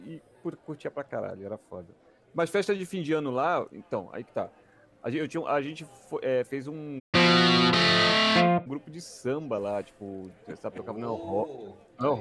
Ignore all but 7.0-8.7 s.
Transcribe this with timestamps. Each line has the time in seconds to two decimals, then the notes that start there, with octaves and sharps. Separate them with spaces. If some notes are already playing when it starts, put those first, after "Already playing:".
7.15 B2 F3
7.74 A3 D#5
8.36 F3 F4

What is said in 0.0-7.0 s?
e cur- curtia pra caralho, era foda. Mas festa de fim de ano lá, então, aí que tá. A gente, eu tinha, a gente fo- é, fez um